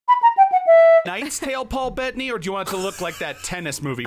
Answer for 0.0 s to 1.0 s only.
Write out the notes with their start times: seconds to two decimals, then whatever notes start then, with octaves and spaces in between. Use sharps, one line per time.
0.08 B5
0.23 A#5
0.37 G5
0.52 F#5
0.67 E5